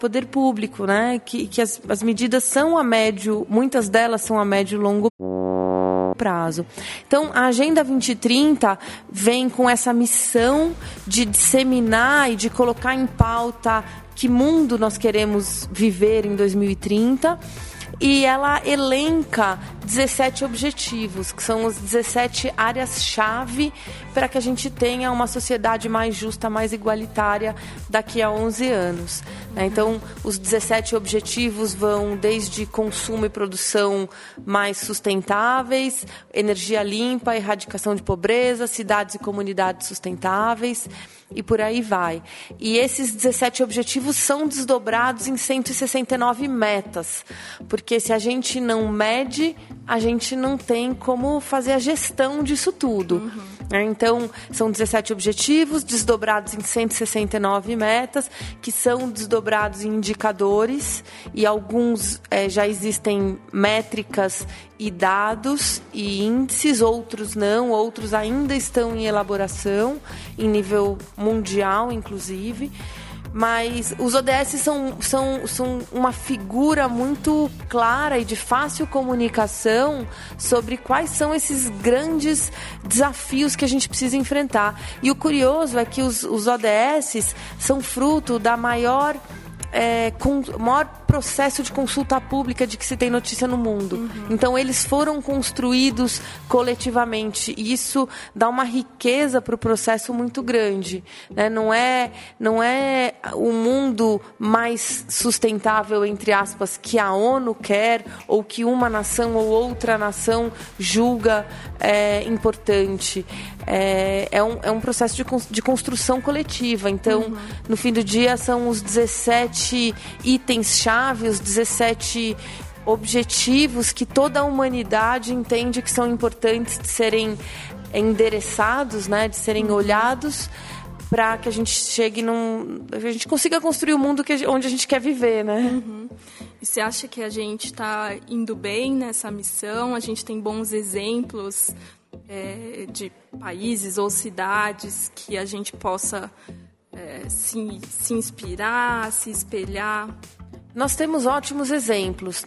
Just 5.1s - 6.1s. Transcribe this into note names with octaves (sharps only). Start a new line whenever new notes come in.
F#2